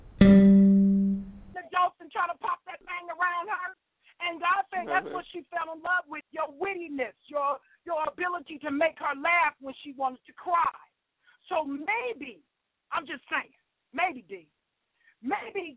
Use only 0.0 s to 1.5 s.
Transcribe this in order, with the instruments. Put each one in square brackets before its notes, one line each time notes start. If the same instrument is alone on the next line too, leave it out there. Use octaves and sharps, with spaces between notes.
[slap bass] G3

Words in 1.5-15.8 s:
the jokes and trying to pop that thing around her. And God said that's what she fell in love with, your wittiness, your your ability to make her laugh when she wanted to cry. So maybe, I'm just saying, maybe D, maybe